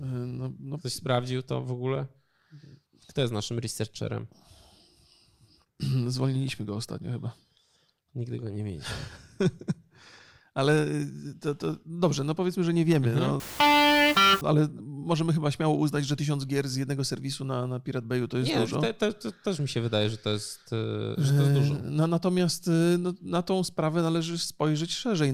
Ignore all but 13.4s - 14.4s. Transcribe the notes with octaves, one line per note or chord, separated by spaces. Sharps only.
D4
G3